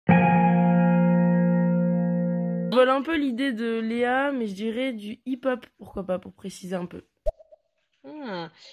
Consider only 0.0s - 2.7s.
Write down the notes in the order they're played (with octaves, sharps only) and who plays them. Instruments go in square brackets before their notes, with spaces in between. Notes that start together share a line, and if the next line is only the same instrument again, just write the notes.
[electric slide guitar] F3 A#3 G5 G#5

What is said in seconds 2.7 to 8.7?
vole un peu l'idée de Léa, mais je dirais du hip-hop, pourquoi pas, pour préciser un peu. Ah.